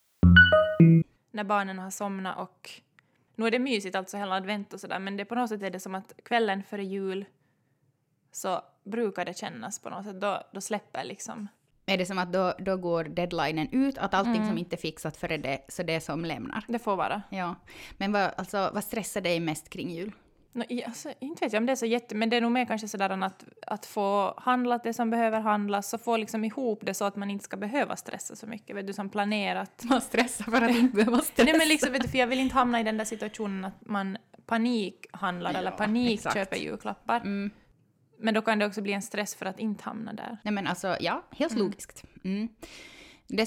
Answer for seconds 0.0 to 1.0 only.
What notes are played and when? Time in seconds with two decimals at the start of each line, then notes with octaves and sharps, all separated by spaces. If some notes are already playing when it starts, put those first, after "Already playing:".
0.23 F2
0.36 F#6
0.52 D#5
0.80 E3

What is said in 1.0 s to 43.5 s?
När barnen har somnat och... Nu är det mysigt alltså hela advent och sådär men det, på något sätt är det som att kvällen före jul så brukar det kännas på något sätt. Då, då släpper liksom... Är det som att då, då går deadlinen ut, att allting Mm. som inte är fixat före det, så det som lämnar? Det får vara. Ja. Men vad, alltså, vad stressar dig mest kring jul? No, alltså, inte vet jag om det är så jätte... Men det är nog mer kanske sådär att, att få handlat det som behöver handlas och få liksom ihop det så att man inte ska behöva stressa så mycket. Vet du, som planerat. Man stressar för att inte behöva stressa. Nej men liksom, vet du, för jag vill inte hamna i den där situationen att man panikhandlar Ja, eller panikköper julklappar. Mm. Men då kan det också bli en stress för att inte hamna där. Nej men alltså, ja, helt logiskt. Mm. Det